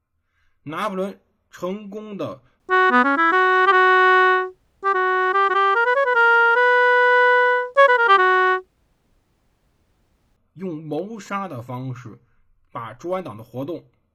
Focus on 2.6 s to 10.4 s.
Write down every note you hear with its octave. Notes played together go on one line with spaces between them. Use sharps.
F#4
B3
C#4
E4
F#4
G4
F#4
G4
F#4
G4
F#4
G4
A#4
B4
C#5
B4
A#4
B4
C#5
B4
A#4
G4
F#4